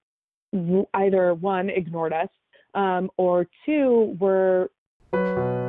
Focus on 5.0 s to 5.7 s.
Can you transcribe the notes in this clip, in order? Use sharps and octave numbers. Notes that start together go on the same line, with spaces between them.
F#3 B4
B2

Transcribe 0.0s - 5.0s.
either one ignored us um, or two were